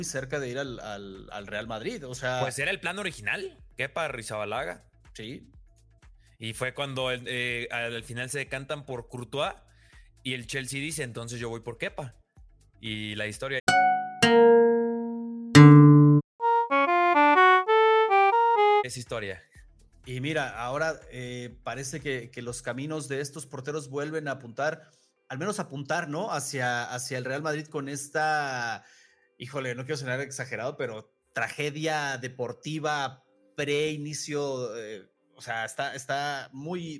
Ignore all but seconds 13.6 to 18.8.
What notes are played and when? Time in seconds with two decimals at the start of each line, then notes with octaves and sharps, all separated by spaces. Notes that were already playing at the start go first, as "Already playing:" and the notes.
13.68 F#5
14.22 A#3
15.55 D3
16.42 A#4
16.71 C#4
16.87 F4
17.15 D4
17.36 F#4
17.68 A4
18.10 G4
18.32 A#4
18.57 G#4